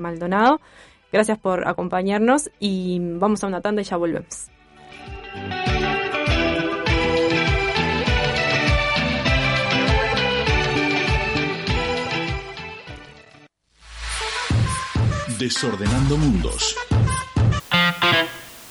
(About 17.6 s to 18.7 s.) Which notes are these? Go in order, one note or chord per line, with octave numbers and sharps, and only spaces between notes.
F3
F3
E3